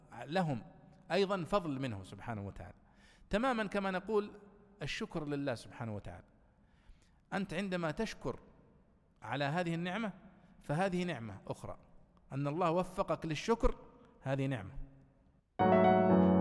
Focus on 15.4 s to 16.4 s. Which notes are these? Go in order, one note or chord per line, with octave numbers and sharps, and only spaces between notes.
G#2 F#3 A3 F#5
E5
F#5
F#2 E3 A3